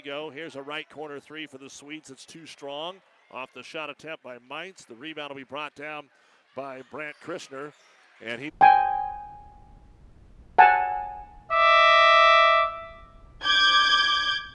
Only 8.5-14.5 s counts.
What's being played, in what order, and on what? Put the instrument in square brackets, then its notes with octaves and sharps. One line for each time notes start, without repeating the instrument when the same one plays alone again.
[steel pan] G5 G#5
F#5 G#5 A5
[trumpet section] D#5 E5 D6
[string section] D6 G6 G#6